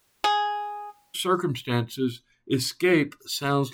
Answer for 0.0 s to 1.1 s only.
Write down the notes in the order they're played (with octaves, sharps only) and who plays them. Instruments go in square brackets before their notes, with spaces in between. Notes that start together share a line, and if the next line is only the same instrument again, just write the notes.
[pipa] G#4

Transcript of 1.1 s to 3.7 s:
circumstances, escape sounds